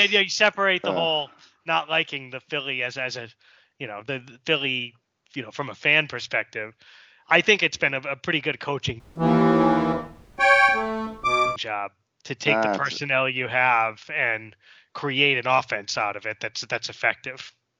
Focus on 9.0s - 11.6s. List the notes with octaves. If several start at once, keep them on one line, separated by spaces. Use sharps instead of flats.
D#2 E3
C#5 G5
A3
B2 D6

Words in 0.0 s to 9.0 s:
yes, you, you separate the Uh, whole not liking the Philly as as a, you know, the, the Philly, you know, from a fan perspective. I think it's been a, a pretty good coaching